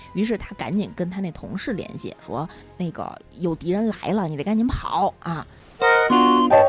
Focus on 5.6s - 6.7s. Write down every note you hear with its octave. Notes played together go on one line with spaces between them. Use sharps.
A#4 C5 D#5 F#5
B3 D4 F4 F#4 C6
G2 C#5 D#5 G5 A5